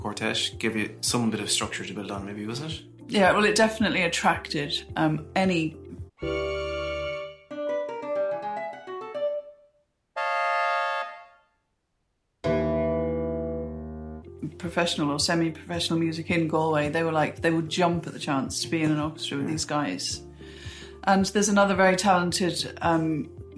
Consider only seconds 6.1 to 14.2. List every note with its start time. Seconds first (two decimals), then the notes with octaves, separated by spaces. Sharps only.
6.22 D2 E4 G4 B4 D5 C#6 F6 C#7
7.51 D4
7.69 B4
7.89 A#4
8.02 D4
8.15 G3
8.31 E3
8.42 G#3
8.56 E5
8.73 F#5
8.87 F#4
9.01 A4
9.14 D5
10.17 C#5 D#5 F5 A5
12.44 D#2 E3